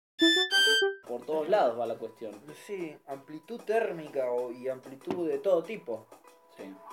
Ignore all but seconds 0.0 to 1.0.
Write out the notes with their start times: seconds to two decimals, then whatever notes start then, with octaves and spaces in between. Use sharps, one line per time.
0.21 E4 A6
0.36 F#4
0.52 G4 G6
0.67 A4
0.82 G4